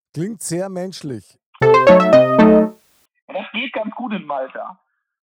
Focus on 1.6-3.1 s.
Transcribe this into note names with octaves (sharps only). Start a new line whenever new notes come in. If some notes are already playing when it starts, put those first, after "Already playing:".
C3 A4
C5
F#3 A3 D#4 A4 C#5
E5
C3 D#5
F#3 A3 D#4 A4